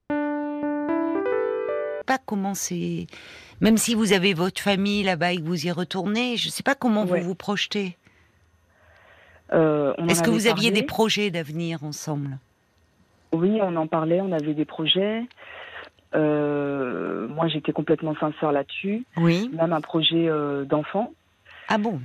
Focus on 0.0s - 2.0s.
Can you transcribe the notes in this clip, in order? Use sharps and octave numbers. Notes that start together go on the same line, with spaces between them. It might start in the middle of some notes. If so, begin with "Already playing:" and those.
D4
D4
E4
G4
B4
A4
D5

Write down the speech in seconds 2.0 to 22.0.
pas comment c'est. Même si vous avez votre famille là-bas et que vous y retournez, je ne sais pas comment vous vous projetez. Euh, Est-ce que vous aviez des projets d'avenir ensemble? Oui, on en parlait, on avait des projets. Euh, moi, j'étais complètement sincère là-dessus. Oui. Même un projet euh, d'enfant. Ah bon,